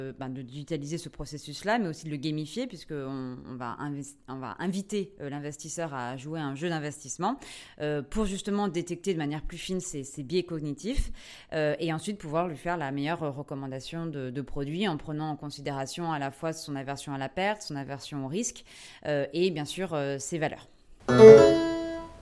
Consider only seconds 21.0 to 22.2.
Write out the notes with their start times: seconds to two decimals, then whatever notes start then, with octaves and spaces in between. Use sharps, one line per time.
21.09 B2
21.18 A3
21.28 C#3
21.38 E4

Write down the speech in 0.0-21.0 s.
ben, de digitaliser ce processus-là, mais aussi de le gamifier, puisqu'on on va, on va inviter l'investisseur à jouer un jeu d'investissement pour justement détecter de manière plus fine ses, biais cognitifs et ensuite pouvoir lui faire la meilleure recommandation de, de, produits en prenant en considération à la fois son aversion à la perte, son aversion au risque et bien sûr ses valeurs.